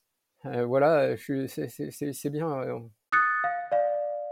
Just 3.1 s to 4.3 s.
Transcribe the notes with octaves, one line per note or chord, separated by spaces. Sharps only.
D#6 F#6 A6 C#7
F5
D5 F5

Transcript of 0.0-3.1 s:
euh, voilà, c'est bien.